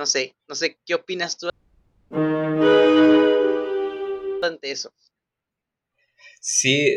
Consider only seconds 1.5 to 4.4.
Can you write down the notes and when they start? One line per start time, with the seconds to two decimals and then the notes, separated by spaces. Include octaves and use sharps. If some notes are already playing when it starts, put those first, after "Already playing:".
2.13 D#3
2.58 D#4 G#4 B4
3.38 G4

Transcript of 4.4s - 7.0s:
ante eso? Sí,